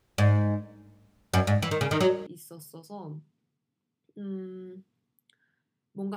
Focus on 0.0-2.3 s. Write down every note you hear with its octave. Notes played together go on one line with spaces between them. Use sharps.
G#2
F#2
G#2
E3
D#3
C#3
D#3
F#3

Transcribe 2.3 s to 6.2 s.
있었어서 음, 뭔가